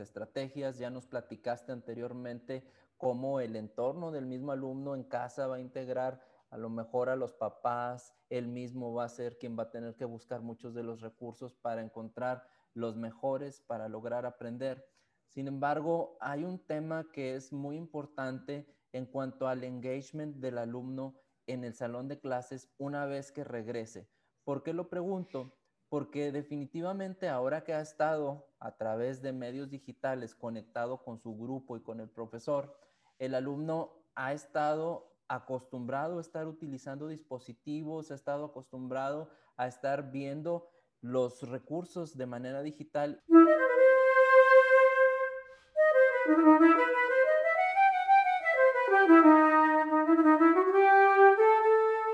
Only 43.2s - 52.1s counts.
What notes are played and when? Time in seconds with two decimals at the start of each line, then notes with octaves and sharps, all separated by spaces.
43.30 E4
43.47 D#5
43.57 C5
43.67 B4
43.76 C5
45.76 D#5
45.94 C5
46.10 B4
46.27 D#4
46.35 E4
46.43 D#4
46.59 E4
46.76 B4
46.92 B4
47.09 C5
47.24 D#5
47.41 E5
47.57 F#5
47.75 G5
47.91 F#5
48.07 G5
48.23 F#5
48.40 E5
48.56 C5
48.73 B4
48.90 G4
49.06 E4
49.22 D#4
49.88 D#4
50.05 E4
50.15 E4
50.22 D#4
50.37 E4
50.53 F#4
50.65 F#4
50.71 G4
51.36 A4
51.62 A4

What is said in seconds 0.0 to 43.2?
estrategias. Ya nos platicaste anteriormente cómo el entorno del mismo alumno en casa va a integrar a lo mejor a los papás, él mismo va a ser quien va a tener que buscar muchos de los recursos para encontrar los mejores para lograr aprender. Sin embargo, hay un tema que es muy importante en cuanto al engagement del alumno en el salón de clases una vez que regrese. ¿Por qué lo pregunto? Porque definitivamente ahora que ha estado a través de medios digitales conectado con su grupo y con el profesor, el alumno ha estado acostumbrado a estar utilizando dispositivos, ha estado acostumbrado a estar viendo los recursos de manera digital